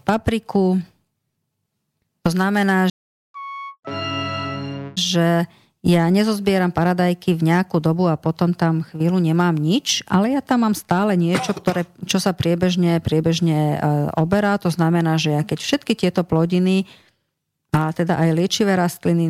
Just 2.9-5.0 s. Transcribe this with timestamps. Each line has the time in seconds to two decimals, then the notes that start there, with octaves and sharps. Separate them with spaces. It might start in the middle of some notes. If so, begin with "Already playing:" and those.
3.35 C#6
3.87 G2 C#3 E4 E5 F6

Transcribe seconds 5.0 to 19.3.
že ja nezozbieram paradajky v nejakú dobu a potom tam chvíľu nemám nič, ale ja tam mám stále niečo, ktoré, čo sa priebežne, priebežne e, oberá. To znamená, že ja keď všetky tieto plodiny a teda aj liečivé rastliny